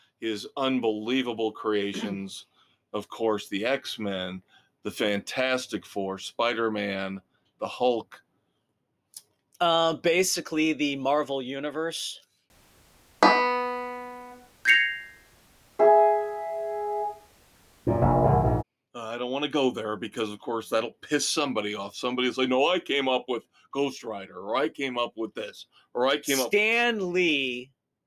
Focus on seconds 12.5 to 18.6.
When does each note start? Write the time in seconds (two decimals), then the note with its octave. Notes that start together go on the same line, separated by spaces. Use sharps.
13.23 B3
14.65 G6 G#6 A#6 C7 C#7 F7
15.79 G#4 E5
17.87 F#2 A#2
18.01 F1 A#1
18.25 C2 A2 E3
18.43 A#1 G#2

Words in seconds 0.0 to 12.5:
his unbelievable creations. of course, the X Men, the Fantastic Four, Spider Man, the Hulk. uh, basically the Marvel universe.